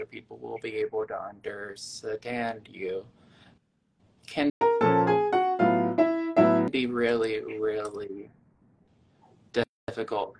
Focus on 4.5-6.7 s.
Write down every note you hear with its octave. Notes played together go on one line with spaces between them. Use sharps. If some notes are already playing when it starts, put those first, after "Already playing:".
A#4 A#5
A#2 F3 A#3 C#4 A4 A5
G#4 G#5
F#4 F#5
A2 F#3 B3 F4 F5
E4 E5
A2 F#3 B3 E4 E5